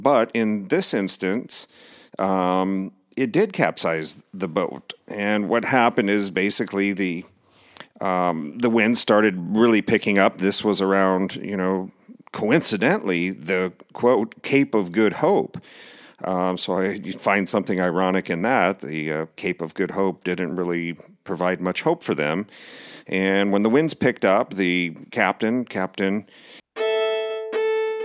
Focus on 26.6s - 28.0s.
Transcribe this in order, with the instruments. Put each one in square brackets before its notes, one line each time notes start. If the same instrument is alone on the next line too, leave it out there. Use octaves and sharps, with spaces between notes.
[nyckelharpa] A4 E5
A4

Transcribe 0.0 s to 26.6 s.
But in this instance, um, it did capsize the boat. And what happened is basically the um, the wind started really picking up. This was around, you know, coincidentally, the quote Cape of Good Hope. Um, so I find something ironic in that. The uh, Cape of Good Hope didn't really provide much hope for them. And when the winds picked up, the captain, Captain